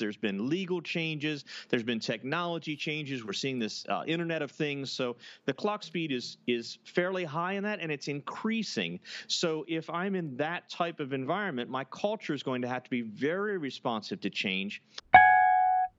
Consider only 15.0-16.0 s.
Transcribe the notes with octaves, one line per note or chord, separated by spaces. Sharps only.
F#5 G#5